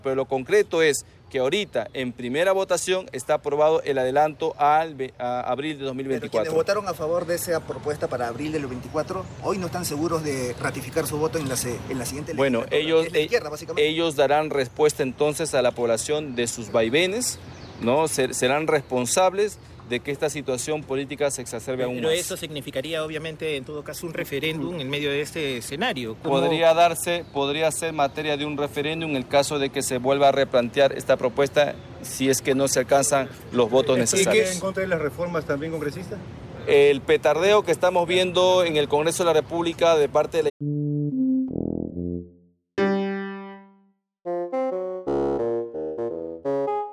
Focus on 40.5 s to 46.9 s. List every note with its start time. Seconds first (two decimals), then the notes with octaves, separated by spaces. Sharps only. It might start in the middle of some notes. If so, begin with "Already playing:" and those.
40.61 D3
41.12 C4
41.50 E1
41.93 F2
42.78 G3
44.26 F3
44.53 C4
44.71 F#3
45.06 C#2
45.39 A#2
45.73 D#2
45.97 A#2
46.10 E2
46.45 C#3
46.67 G#4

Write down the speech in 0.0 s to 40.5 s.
Pero lo concreto es que ahorita en primera votación está aprobado el adelanto al, a abril de 2024. Pero quienes votaron a favor de esa propuesta para abril del 24, hoy no están seguros de ratificar su voto en la, en la siguiente Bueno, ellos, eh, ellos darán respuesta entonces a la población de sus vaivenes, ¿no? serán responsables de que esta situación política se exacerbe aún Pero más. Pero eso significaría, obviamente, en todo caso, un referéndum en medio de este escenario. Podría darse, podría ser materia de un referéndum en el caso de que se vuelva a replantear esta propuesta si es que no se alcanzan los votos necesarios. ¿Y qué en contra de las reformas también congresistas? El petardeo que estamos viendo en el Congreso de la República de parte de la